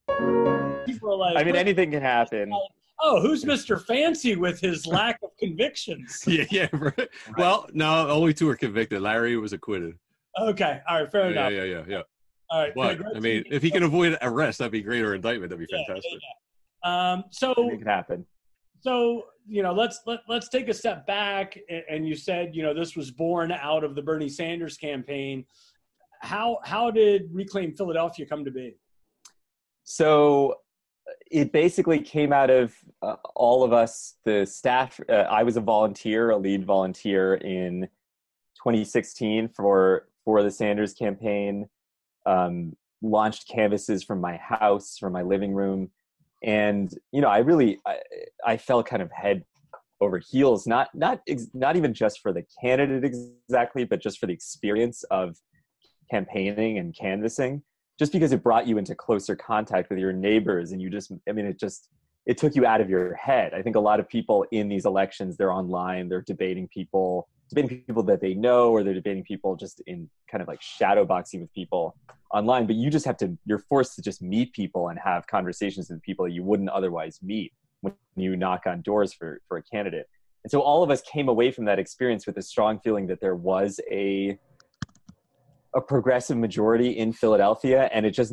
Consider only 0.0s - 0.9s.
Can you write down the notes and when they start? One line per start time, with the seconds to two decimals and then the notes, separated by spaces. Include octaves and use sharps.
0.08 C#5
0.19 C#3 F#3 A#3
0.27 A#4
0.45 C#2 C#5